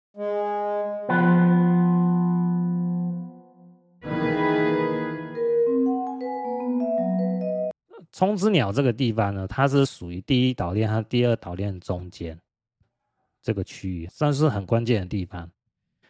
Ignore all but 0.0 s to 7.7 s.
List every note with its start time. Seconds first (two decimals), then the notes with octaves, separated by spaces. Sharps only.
0.17 G#3
1.09 F3 B3
4.05 D#3 E3 A#3 G#4 B4
5.35 A#4
5.67 C4
5.86 F#5
6.07 G#5
6.21 B4
6.45 A#3
6.60 B3
6.80 E5
6.98 F#3
7.19 B4
7.41 D#5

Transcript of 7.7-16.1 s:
冲之鸟这个地方呢，它是属于第一岛链和第二岛链中间这个区域，算是很关键的地方。